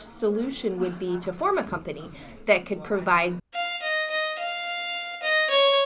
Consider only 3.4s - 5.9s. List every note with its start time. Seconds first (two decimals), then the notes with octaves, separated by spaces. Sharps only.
3.54 F5
3.82 D#5
4.10 D#5
4.38 F5
5.23 D#5
5.50 C#5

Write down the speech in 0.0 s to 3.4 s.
solution would be to form a company that could provide